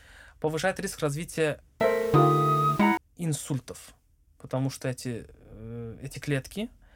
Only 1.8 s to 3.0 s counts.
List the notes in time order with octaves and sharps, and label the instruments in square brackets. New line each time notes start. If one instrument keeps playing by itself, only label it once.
[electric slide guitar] A3 A#4 E5 [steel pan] C5 A5
[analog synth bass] D3 [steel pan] D#4 F4 G4 [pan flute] D#6
[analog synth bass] G#3 [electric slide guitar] E4 F#5 A#5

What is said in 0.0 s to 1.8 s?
повышает риск развития